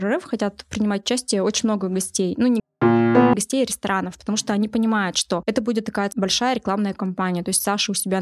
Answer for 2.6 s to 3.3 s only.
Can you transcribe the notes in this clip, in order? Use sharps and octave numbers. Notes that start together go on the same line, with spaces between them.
A#2
B3